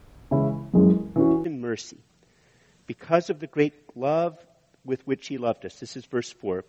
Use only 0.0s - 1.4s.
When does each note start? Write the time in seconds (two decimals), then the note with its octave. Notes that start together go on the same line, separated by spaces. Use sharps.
0.31 C#3 E3 G#3 C#4 E4
0.74 F#2 E3 G#3 C#4 G#4
1.16 E3 C#4 F#4